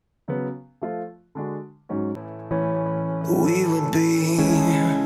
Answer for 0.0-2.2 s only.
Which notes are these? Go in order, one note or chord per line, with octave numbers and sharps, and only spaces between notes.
C#3 F#3 B3
F3 A3 F4
D3 G#3 D4 F#4
G#2 F#3 C#4 F#4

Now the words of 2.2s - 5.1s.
we would be